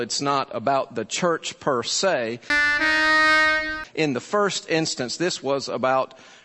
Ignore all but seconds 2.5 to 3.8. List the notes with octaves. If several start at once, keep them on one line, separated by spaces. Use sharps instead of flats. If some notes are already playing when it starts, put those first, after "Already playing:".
Already playing: D4
D#4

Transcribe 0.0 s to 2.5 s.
It's not about the church per se.